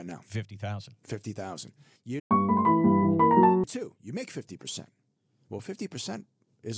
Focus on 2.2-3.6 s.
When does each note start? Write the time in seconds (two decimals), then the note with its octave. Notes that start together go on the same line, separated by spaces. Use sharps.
2.31 G2 C#6
2.49 A3 B5
2.57 C6
2.65 E3 B5
2.84 G2
3.02 E3
3.19 A#3 B5
3.31 A#5
3.37 F#3
3.43 A5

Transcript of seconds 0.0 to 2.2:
now? 50,000. 50,000. Year